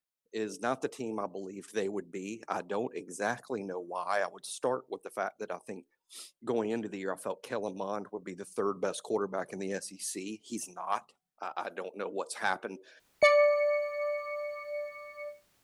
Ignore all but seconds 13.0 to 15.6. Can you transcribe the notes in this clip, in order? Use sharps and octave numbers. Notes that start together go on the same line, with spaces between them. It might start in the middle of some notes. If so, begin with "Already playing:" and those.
D5 C#7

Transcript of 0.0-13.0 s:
is not the team I believed they would be. I don't exactly know why. I would start with the fact that I think going into the year, I felt Kellen Mond would be the third best quarterback in the SEC. He's not. I, I don't know what's happened